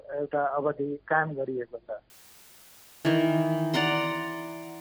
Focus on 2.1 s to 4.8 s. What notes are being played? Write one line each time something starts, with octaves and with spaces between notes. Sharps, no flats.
D#3 E3
D5 F#5 A#5 C6